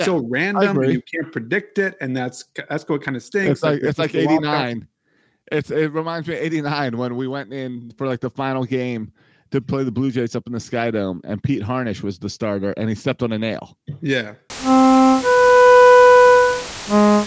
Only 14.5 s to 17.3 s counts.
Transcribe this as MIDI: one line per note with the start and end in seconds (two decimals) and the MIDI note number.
14.62 15.16 60
15.21 16.65 71
16.89 17.19 56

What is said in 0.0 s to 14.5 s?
Yeah, so random, you can't predict it, and that's that's what kind of stinks. It's like it's like the wild eighty nine. It's it reminds me of eighty nine when we went in for like the final game to play the Blue Jays up in the Sky Dome, and Pete Harnisch was the starter, and he stepped on a nail. Yeah,